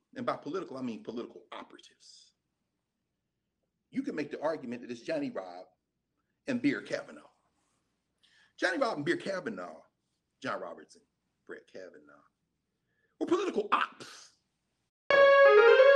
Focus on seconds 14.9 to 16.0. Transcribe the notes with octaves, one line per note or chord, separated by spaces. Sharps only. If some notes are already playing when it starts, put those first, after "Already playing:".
C#5
G#4
A#4
C5
C#5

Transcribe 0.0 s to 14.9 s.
And by political, I mean political operatives you can make the argument that it's Johnny Robb and Beer Kavanaugh. Johnny Robb and Beer Kavanaugh, John Robertson, Brett Kavanaugh, were political ops.